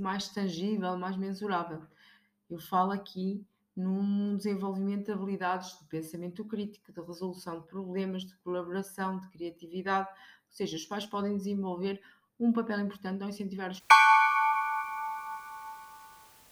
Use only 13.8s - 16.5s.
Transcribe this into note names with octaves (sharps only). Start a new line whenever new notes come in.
A5 C#6 D6 F#6 C#7 D7